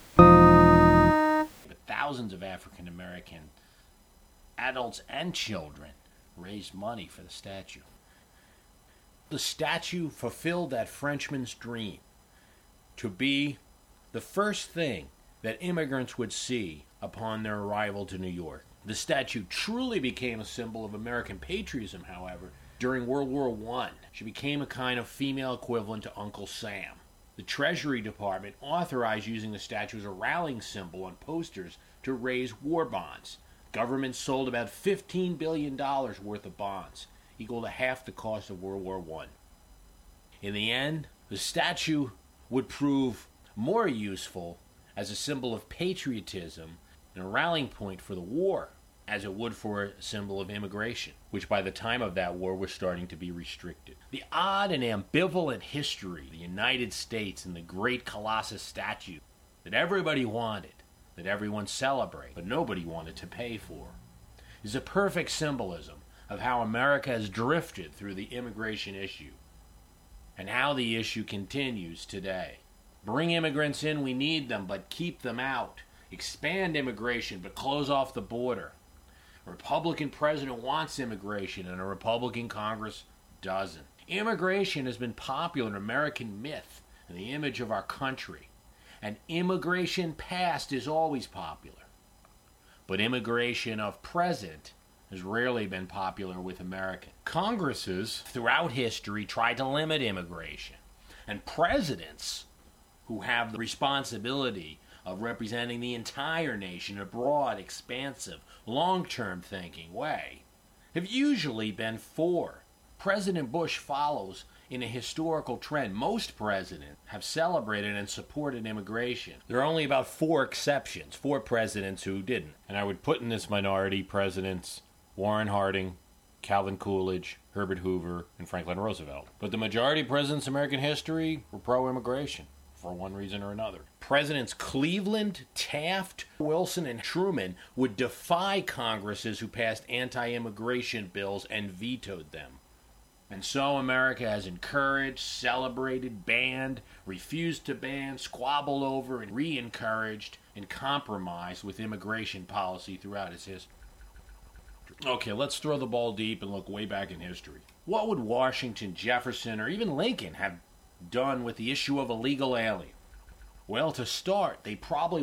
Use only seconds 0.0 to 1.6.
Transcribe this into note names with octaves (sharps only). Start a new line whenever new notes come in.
E1 F3 D#4 D#6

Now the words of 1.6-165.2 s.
but thousands of African American adults and children raised money for the statue the statue fulfilled that Frenchman's dream to be the first thing that immigrants would see upon their arrival to New York. The statue truly became a symbol of American patriotism, however, during World War I. She became a kind of female equivalent to Uncle Sam. The Treasury Department authorized using the statue as a rallying symbol on posters to raise war bonds. Government sold about $15 billion worth of bonds equal to half the cost of World War I. In the end, the statue would prove more useful as a symbol of patriotism and a rallying point for the war as it would for a symbol of immigration, which by the time of that war was starting to be restricted. The odd and ambivalent history the United States and the great Colossus statue that everybody wanted, that everyone celebrated, but nobody wanted to pay for, is a perfect symbolism of how America has drifted through the immigration issue and how the issue continues today. Bring immigrants in, we need them, but keep them out. Expand immigration, but close off the border. A Republican president wants immigration, and a Republican Congress doesn't. Immigration has been popular in American myth and the image of our country, and immigration past is always popular. But immigration of present has rarely been popular with Americans. Congresses throughout history tried to limit immigration, and presidents who have the responsibility of representing the entire nation in a broad, expansive, long term thinking way, have usually been for. President Bush follows in a historical trend. Most presidents have celebrated and supported immigration. There are only about four exceptions, four presidents who didn't. And I would put in this minority presidents Warren Harding, Calvin Coolidge, Herbert Hoover, and Franklin Roosevelt. But the majority of presidents in American history were pro immigration for one reason or another. Presidents Cleveland, Taft, Wilson, and Truman would defy Congresses who passed anti immigration bills and vetoed them. And so America has encouraged, celebrated, banned, refused to ban, squabbled over, and re encouraged and compromised with immigration policy throughout its history. Okay, let's throw the ball deep and look way back in history. What would Washington, Jefferson, or even Lincoln have done with the issue of illegal alien? Well, to start, they probably